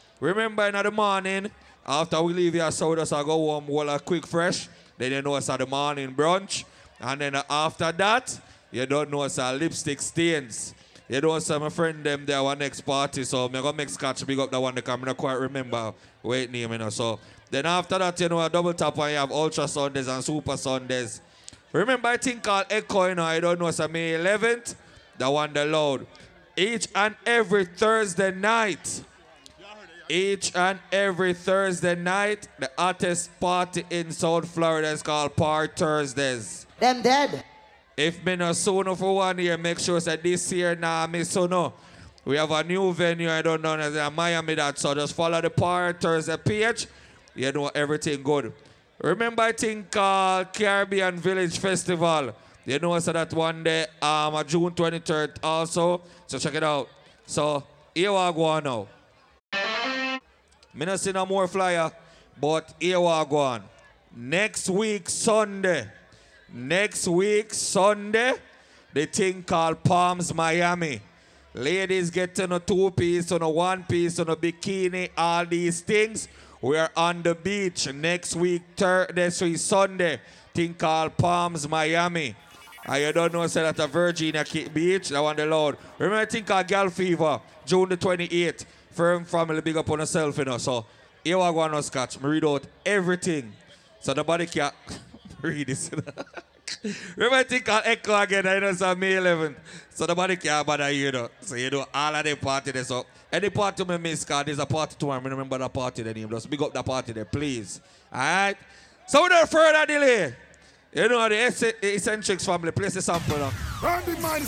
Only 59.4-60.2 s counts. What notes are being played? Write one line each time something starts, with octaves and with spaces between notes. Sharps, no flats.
G3
A3
A#3
C4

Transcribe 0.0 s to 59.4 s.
Remember, in the morning, after we leave here, so just I go home, well, a quick fresh. Then you know, it's at the morning brunch. And then uh, after that, you don't know, it's a lipstick stains. You know, some my friend them there one next party, so I'm gonna make scotch big up that one that I not quite remember wait name, you know. So then after that, you know, a double tap and you have Ultra Sundays and Super Sundays. Remember I think called Echo, you know, I don't know, it's May 11th, the one the load. Each and every Thursday night. Each and every Thursday night, the hottest party in South Florida is called Part Thursdays. Them dead. If me no soon for one year, make sure that this year now nah, me so no. We have a new venue, I don't know, in Miami that, so just follow the Party Thursday page. You know everything good. Remember I think called uh, Caribbean Village Festival. You know so that one day, um, June 23rd also. So check it out. So here we go on now.